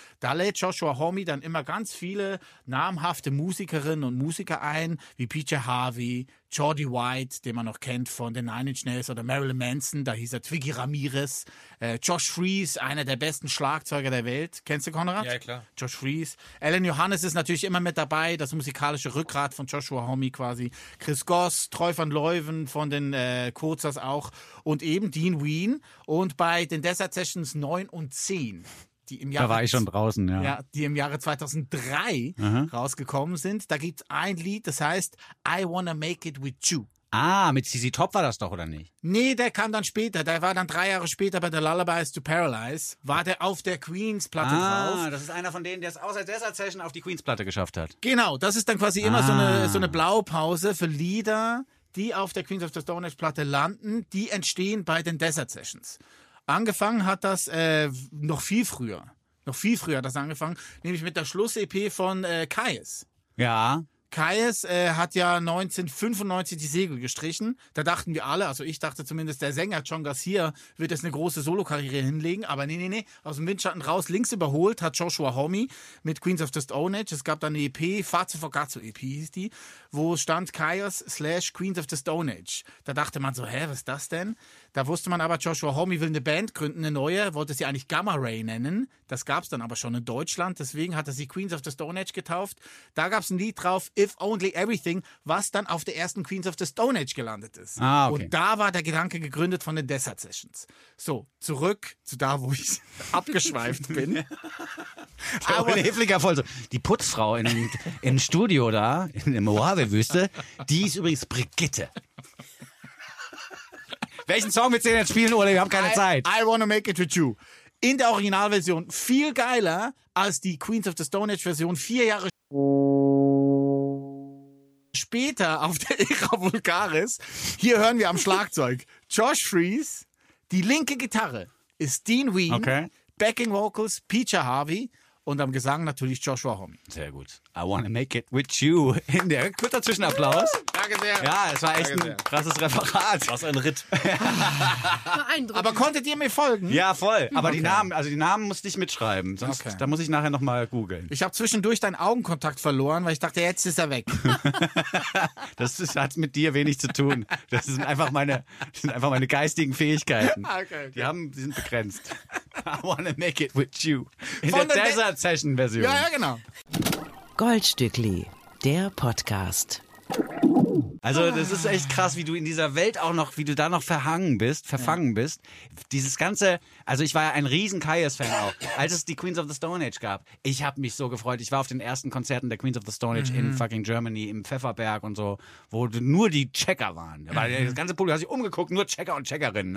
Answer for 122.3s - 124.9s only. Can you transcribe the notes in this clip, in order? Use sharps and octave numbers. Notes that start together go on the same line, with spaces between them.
C#3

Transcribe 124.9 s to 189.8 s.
später auf der Era Vulgaris. Hier hören wir am Schlagzeug Josh Freeze. Die linke Gitarre ist Dean Ween. Okay. Backing Vocals Peter Harvey. Und am Gesang natürlich Joshua Homme. Sehr gut. I wanna make it with you. In der kurzer Zwischenapplaus. Danke sehr. Ja, es war echt Danke sehr. ein krasses Referat. Was ein Ritt. Beeindruckend. Aber konntet ihr mir folgen? Ja, voll. Aber die Namen, also die Namen musste ich mitschreiben. Sonst, Okay. da muss ich nachher nochmal googeln. Ich habe zwischendurch deinen Augenkontakt verloren, weil ich dachte, jetzt ist er weg. Das ist, hat mit dir wenig zu tun. Das sind einfach meine, das sind einfach meine geistigen Fähigkeiten. Okay, okay. Die haben, die sind begrenzt. I wanna make it with you. In Von der der De- Desert Session Version. ja, ja, genau. Goldstückli, der Podcast. Also das ist echt krass, wie du in dieser Welt auch noch, wie du da noch verhangen bist, verfangen bist. Dieses ganze, also ich war ja ein riesen Kaius-Fan auch, als es die Queens of the Stone Age gab. Ich habe mich so gefreut. Ich war auf den ersten Konzerten der Queens of the Stone Age Mhm. in fucking Germany, im Pfefferberg und so, wo nur die Checker waren. War das ganze Publikum hat sich umgeguckt, nur Checker und Checkerinnen.